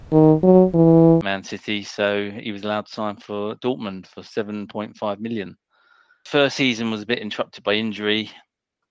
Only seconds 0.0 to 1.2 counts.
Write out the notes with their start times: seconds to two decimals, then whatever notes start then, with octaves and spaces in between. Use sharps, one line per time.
0.12 D#3
0.43 F#3
0.74 E3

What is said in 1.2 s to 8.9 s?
Man City, so he was allowed to sign for Dortmund for 7.5 million. First season was a bit interrupted by injury,